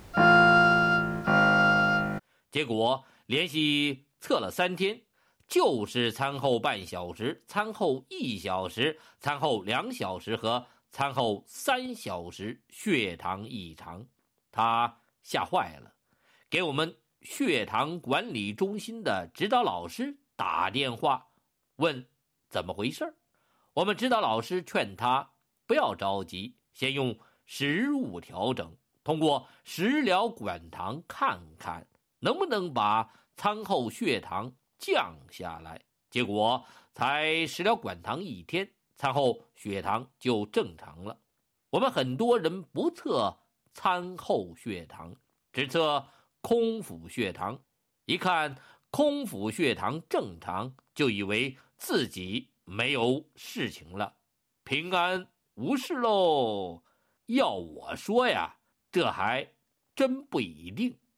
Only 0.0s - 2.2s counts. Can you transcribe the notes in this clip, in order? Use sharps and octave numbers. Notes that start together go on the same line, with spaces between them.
A1 F4 F5
G#1 F5